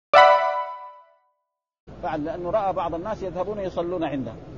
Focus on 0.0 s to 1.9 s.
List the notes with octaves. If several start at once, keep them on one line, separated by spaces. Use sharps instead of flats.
D5 E5 F#5 B5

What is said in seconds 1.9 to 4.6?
فعل لأنه رأى بعض الناس يذهبون يصلون عنده.